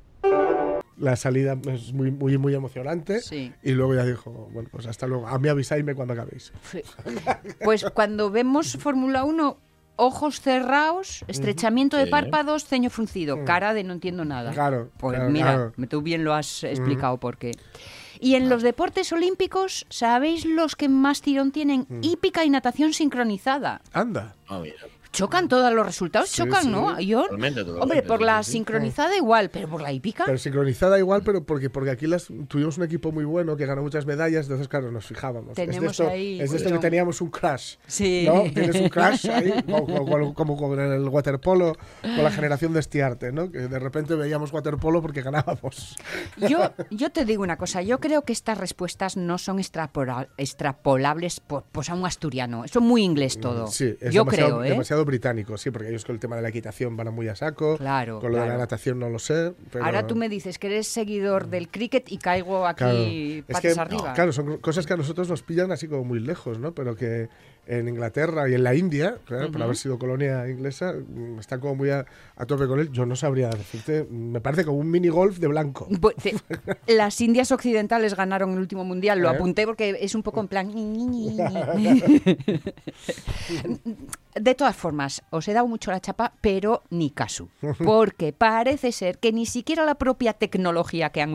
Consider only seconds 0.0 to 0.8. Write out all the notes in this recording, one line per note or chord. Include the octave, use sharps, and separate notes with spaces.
G4
D3
F#4
E3
D3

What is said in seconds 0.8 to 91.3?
la salida es muy, muy, muy emocionante, Sí. y luego ya dijo, bueno, pues hasta luego, a mí avisadme cuando acabéis. Sí. Pues cuando vemos Fórmula 1, ojos cerrados, estrechamiento de Sí. párpados, ceño fruncido, cara de no entiendo nada. Mm. Claro, Pues claro, mira, claro. tú bien lo has explicado por qué. Y en los deportes olímpicos, ¿sabéis los que más tirón tienen? Mm. Hípica y natación sincronizada. Anda. ah, mira. Chocan todos los resultados, Sí, chocan, sí. ¿no? Yo, hombre, por la sincronizada igual, pero por la hípica. Pero sincronizada igual, pero porque, porque aquí las, tuvimos un equipo muy bueno que ganó muchas medallas, entonces claro, nos fijábamos. es de Tenemos esto, ahí es de esto que teníamos un crash. Sí. ¿no? Tienes un crash ahí, como, con el waterpolo, con la generación de Estiarte, ¿no? Que de repente veíamos waterpolo porque ganábamos. Yo, yo te digo una cosa, yo creo que estas respuestas no son extrapola- extrapolables pues a un asturiano. Eso es muy inglés todo. Mm, Sí, es yo demasiado, creo, ¿eh? demasiado británico, sí, porque ellos con el tema de la equitación van muy a saco. Claro, Con lo de la natación no lo sé. Pero Ahora tú me dices que eres seguidor del cricket y caigo aquí Claro. Es patas que, arriba. claro, son cosas que a nosotros nos pillan así como muy lejos, ¿no? Pero que en Inglaterra y en la India, claro, por haber sido colonia inglesa, mm, están como muy a, a tope con él. Yo no sabría decirte, me parece como un mini golf de blanco. Te- las Indias Occidentales ganaron el último mundial, lo ¿Eh? apunté porque es un poco en plan... De todas formas, os he dado mucho la chapa, pero ni caso. Porque parece ser que ni siquiera la propia tecnología que han Ah.